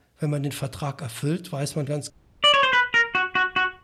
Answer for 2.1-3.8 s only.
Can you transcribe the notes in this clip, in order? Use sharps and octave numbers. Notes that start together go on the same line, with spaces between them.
D5
C#5
C5
B4
A#4
F#4
F#4
F#4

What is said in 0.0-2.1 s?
wenn man den Vertrag erfüllt, weiß man ganz